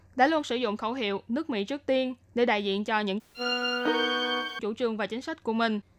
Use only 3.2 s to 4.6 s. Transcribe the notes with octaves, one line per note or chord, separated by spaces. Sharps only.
B3 F6
D#4 A#4 C#6 G6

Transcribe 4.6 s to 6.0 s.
chủ trương và chính sách của mình.